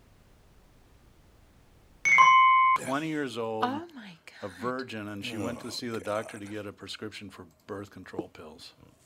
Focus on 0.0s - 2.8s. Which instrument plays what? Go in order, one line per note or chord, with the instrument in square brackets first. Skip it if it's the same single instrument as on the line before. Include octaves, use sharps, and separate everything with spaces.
[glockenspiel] C#7
C7
C6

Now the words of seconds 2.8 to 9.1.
was 20 years old, Oh my a virgin, and she went to oh, see the doctor to get a prescription for birth control pills.